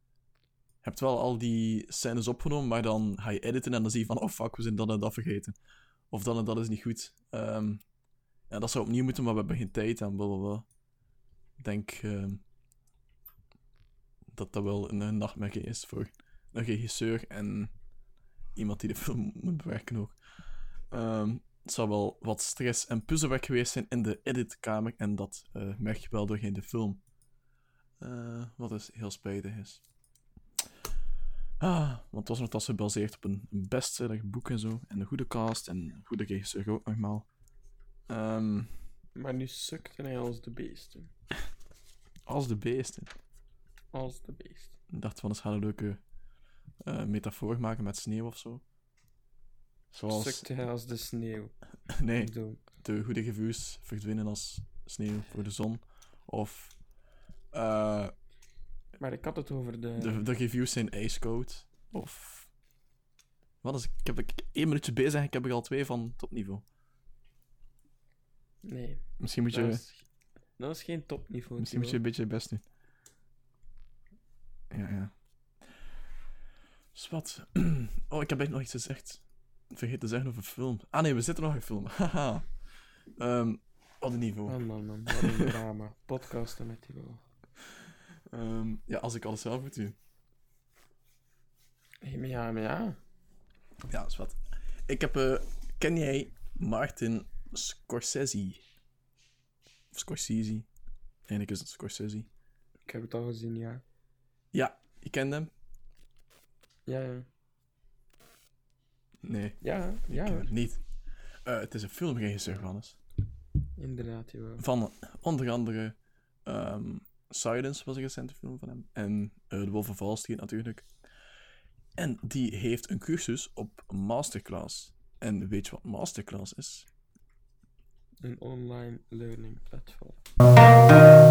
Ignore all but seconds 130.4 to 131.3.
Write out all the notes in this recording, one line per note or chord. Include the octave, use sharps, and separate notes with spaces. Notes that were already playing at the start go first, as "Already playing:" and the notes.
Already playing: B2
A#3
D#3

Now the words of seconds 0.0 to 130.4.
hebt wel al die scènes opgenomen, maar dan ga je editen en dan zie je van, oh fuck, we zijn dat en dat vergeten. Of dat en dat is niet goed. Ehm, ja, dat zou opnieuw moeten, maar we hebben geen tijd en blablabla. Ik denk ehm, dat dat wel een, een nachtmerrie is voor een regisseur en iemand die de film moet bewerken ook. Ehm, het zou wel wat stress en puzzelwerk geweest zijn in de editkamer en dat eh, merk je wel doorheen de film. Eh, wat is heel spijtig is. Ah, want het was nogthans gebaseerd op een, bestseller boek en zo. En een goede cast en een goede regisseur ook nogmaals. Ehm, Maar nu sukte hij als de beesten. als de beesten. Als de beesten. Ik dacht van, eens gaan we een leuke eh, metafoor maken met sneeuw of zo. Zoals... Sukte hij als de sneeuw. Nee, de goede reviews verdwijnen als sneeuw voor de zon. Of... eh, Maar ik had het over de... De, de reviews zijn ijskoud. Of. Wat is. Ik heb ik één minuutje bezig en ik heb er al twee van topniveau. Nee, Misschien moet je, dat is, dat is geen topniveau. misschien moet je een beetje je best doen. Ja, ja. Wat? Oh, ik heb eigenlijk nog iets gezegd. Vergeet te zeggen over film. Ah nee, we zitten nog in film. Haha. Ehm, wat een niveau. Man, man, man. Wat een drama. Podcasten met die wel. Ehm, ja, als ik alles zelf moet doen. Ja, maar ja. Ja, wat. Ik heb. eh, ken jij Martin Scorsese? Of Scorsese? Eigenlijk is het Scorsese. Ik heb het al gezien, ja. Ja, je kent hem? Ja, ja. Nee, Ja, ja hem niet. Eh, het is een filmregisseur, Hannes. Inderdaad, jawel. Van onder andere ehm, Silence was een recente film van hem. En eh The Wolf of Wall Street natuurlijk. En die heeft een cursus op Masterclass. En weet je wat Masterclass is? Een online learning platform.